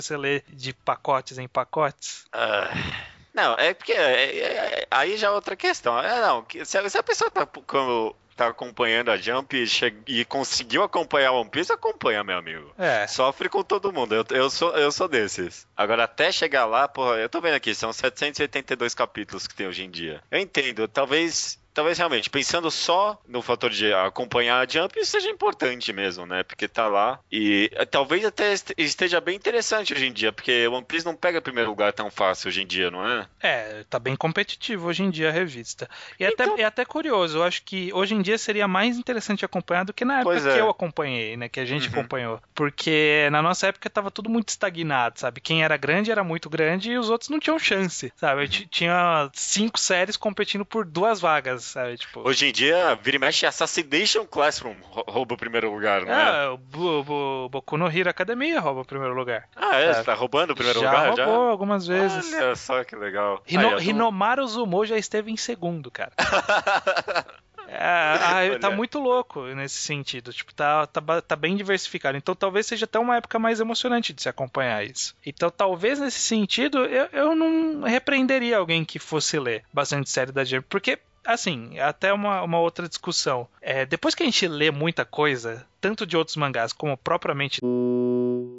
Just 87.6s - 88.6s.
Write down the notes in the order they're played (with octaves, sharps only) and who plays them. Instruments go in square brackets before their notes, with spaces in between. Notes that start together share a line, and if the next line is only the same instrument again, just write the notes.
[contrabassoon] B2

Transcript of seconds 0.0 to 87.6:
você lê de pacotes em pacotes? Ah, não, é porque é- é- é- aí já é outra questão. É, não, se, a- se a pessoa tá, como, tá acompanhando a Jump e, che... e conseguiu acompanhar One Piece, acompanha, meu amigo. É. Sofre com todo mundo. Eu, eu, sou, eu sou desses. Agora, até chegar lá, porra, eu tô vendo aqui, são 782 capítulos que tem hoje em dia. Eu entendo, talvez talvez realmente, pensando só no fator de acompanhar a Jump, isso seja importante mesmo, né? Porque tá lá. E eh, talvez até esteja bem interessante hoje em dia, porque One Piece não pega primeiro lugar tão fácil hoje em dia, não é? É, tá bem competitivo hoje em dia a revista. E então... até, é até curioso, eu acho que hoje em dia seria mais interessante acompanhar do que na época é. que eu acompanhei, né? Que a gente uhum. acompanhou. Porque na nossa época tava tudo muito estagnado, sabe? Quem era grande era muito grande e os outros não tinham chance, sabe? Uhum. Tinha cinco séries competindo por duas vagas sabe? Tipo... Hoje em dia, vira e mexe Assassination Classroom rouba o primeiro lugar, não é? É, o, o, o Boku no Hero Academia rouba o primeiro lugar. Ah, é? Você tá roubando o primeiro já lugar? Já roubou algumas vezes. Olha só que legal. Hino, Aí, Hinomaru Zumo já esteve em segundo, cara. É, tá muito louco nesse sentido. Tipo, tá, tá, tá bem diversificado. Então talvez seja até uma época mais emocionante de se acompanhar isso. Então talvez nesse sentido eu, eu não repreenderia alguém que fosse ler bastante série da Jump. Porque assim, até uma, uma outra discussão. É, depois que a gente lê muita coisa, tanto de outros mangás como propriamente